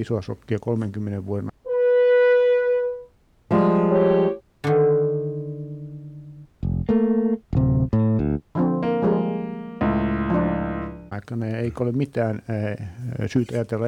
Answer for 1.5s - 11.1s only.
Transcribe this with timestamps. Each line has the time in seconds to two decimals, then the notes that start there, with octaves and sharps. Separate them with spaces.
1.67 B4
3.51 F3 G3 G#3
3.90 G4 C#5
4.64 D3 D#3
6.63 F1
6.89 A3 A#3
7.53 D1 C3
7.93 A2
8.19 D2
8.55 D3 F3 C4
8.83 A#3
9.02 F3 G3 G#3
9.81 C#2 A2
10.30 F3 D4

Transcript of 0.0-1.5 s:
isoa sokkia 30 vuoden